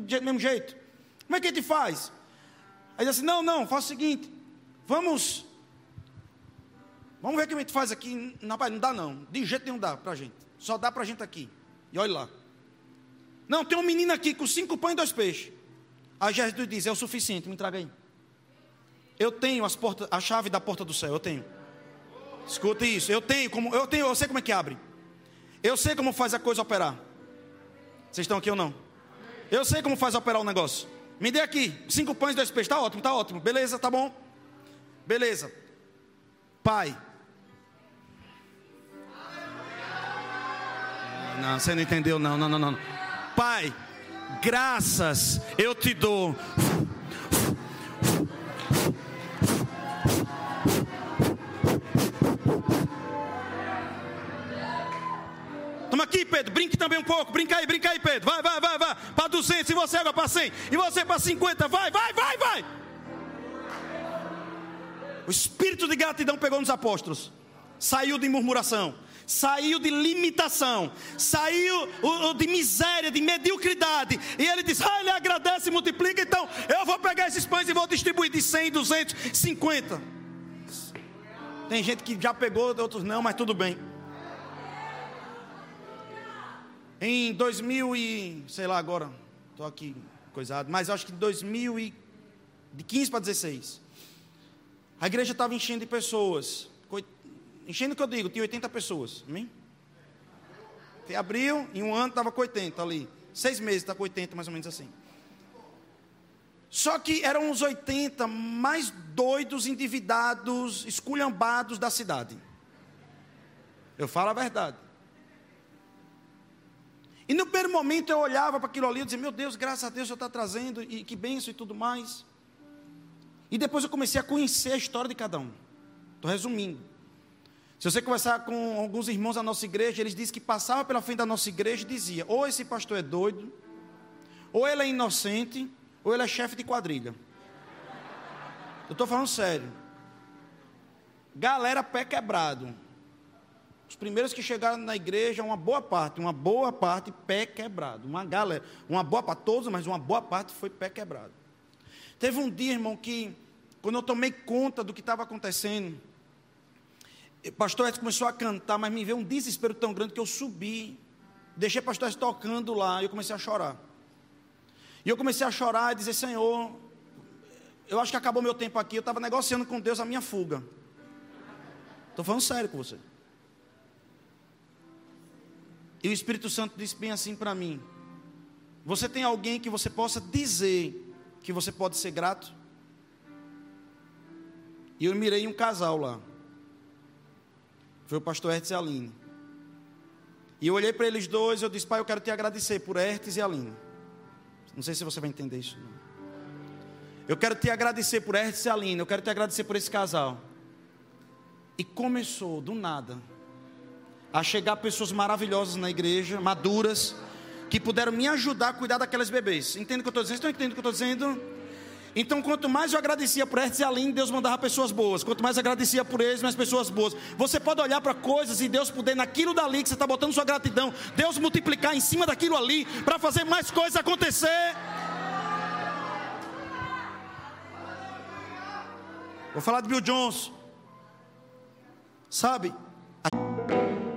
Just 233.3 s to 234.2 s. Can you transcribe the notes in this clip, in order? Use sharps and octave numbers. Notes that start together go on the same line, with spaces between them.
A#1 B3
A#3
G#2 E3 G3 B3
A#3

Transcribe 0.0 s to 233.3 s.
do mesmo jeito. Como é que a gente faz? Aí diz assim: não, não, faz o seguinte: vamos Vamos ver o que a gente faz aqui. Não, não dá não. De jeito nenhum dá para a gente. Só dá para a gente aqui. E olha lá. Não, tem um menino aqui com cinco pães e dois peixes. Aí Jesus diz: é o suficiente, me traga aí. Eu tenho as portas, a chave da porta do céu, eu tenho. Escuta isso, eu tenho como, eu tenho, eu sei como é que abre. Eu sei como faz a coisa operar. Vocês estão aqui ou não? Eu sei como faz operar o negócio. Me dê aqui, cinco pães e dois peixes. Tá ótimo, tá ótimo. Beleza, tá bom? Beleza. Pai, Não, você não entendeu, não, não, não, não. Pai, graças eu te dou. Toma aqui, Pedro, brinque também um pouco. Brinca aí, brinca aí, Pedro. Vai, vai, vai, vai. Para 200, e você agora para 100. E você para 50. Vai, vai, vai, vai. O espírito de gratidão pegou nos apóstolos. Saiu de murmuração saiu de limitação, saiu de miséria, de mediocridade. E ele diz: Ah, ele agradece e multiplica. Então eu vou pegar esses pães e vou distribuir de 100, 200, 50. Tem gente que já pegou, outros não, mas tudo bem. Em 2000 e sei lá agora, estou aqui coisado, mas acho que em 2000 e de 15 para 16, a igreja estava enchendo de pessoas enchendo o que eu digo, tinha 80 pessoas. Amém? Abriu, em um ano estava com 80 ali. Seis meses está com 80, mais ou menos assim. Só que eram os 80 mais doidos, endividados, esculhambados da cidade. Eu falo a verdade. E no primeiro momento eu olhava para aquilo ali e dizia: Meu Deus, graças a Deus Senhor está trazendo, e que benção e tudo mais. E depois eu comecei a conhecer a história de cada um. Estou resumindo. Se você conversar com alguns irmãos da nossa igreja, eles dizem que passava pela frente da nossa igreja e dizia: ou esse pastor é doido, ou ele é inocente, ou ele é chefe de quadrilha. Eu estou falando sério. Galera pé quebrado. Os primeiros que chegaram na igreja, uma boa parte, uma boa parte pé quebrado. Uma galera, uma boa para todos, mas uma boa parte foi pé quebrado. Teve um dia, irmão, que quando eu tomei conta do que estava acontecendo, pastor Edson começou a cantar, mas me veio um desespero tão grande que eu subi, deixei o pastor Edson tocando lá, e eu comecei a chorar. E eu comecei a chorar e dizer, Senhor, eu acho que acabou meu tempo aqui, eu estava negociando com Deus a minha fuga. Estou falando sério com você. E o Espírito Santo disse bem assim para mim: Você tem alguém que você possa dizer que você pode ser grato? E eu mirei um casal lá. Foi o pastor Hertz e Aline. E eu olhei para eles dois e eu disse, pai, eu quero te agradecer por Hertz e Aline. Não sei se você vai entender isso. Não. Eu quero te agradecer por Hertz e Aline. Eu quero te agradecer por esse casal. E começou do nada a chegar pessoas maravilhosas na igreja, maduras, que puderam me ajudar a cuidar daquelas bebês. Entende o que eu estou dizendo? Estão entendendo o que eu estou dizendo? Então, quanto mais eu agradecia por Hertz e Aline, Deus mandava pessoas boas. Quanto mais eu agradecia por eles, mais pessoas boas. Você pode olhar para coisas e Deus poder, naquilo dali que você está botando sua gratidão, Deus multiplicar em cima daquilo ali, para fazer mais coisas acontecer. Vou falar de Bill Jones. Sabe, a